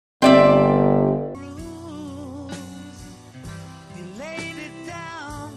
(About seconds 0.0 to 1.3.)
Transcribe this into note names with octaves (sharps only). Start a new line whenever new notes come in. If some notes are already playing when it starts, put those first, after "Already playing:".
G1 C4 D5 E5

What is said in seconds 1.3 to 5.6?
rules. You laid it down